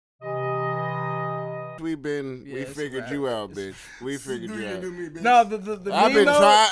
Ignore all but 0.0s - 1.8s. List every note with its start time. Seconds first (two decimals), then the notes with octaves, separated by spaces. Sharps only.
0.22 C3 E3 D#5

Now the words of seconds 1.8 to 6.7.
We been, Yeah, we figured right. you out, bitch. We figured New you year, out. new me, bitch. No, the the, the I've meme been though, trying.